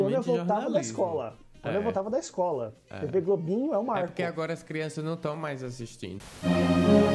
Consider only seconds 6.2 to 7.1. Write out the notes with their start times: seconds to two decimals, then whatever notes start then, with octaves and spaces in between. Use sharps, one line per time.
6.41 F#2 F3 C4 D#5
6.82 C#3 G#3 C#4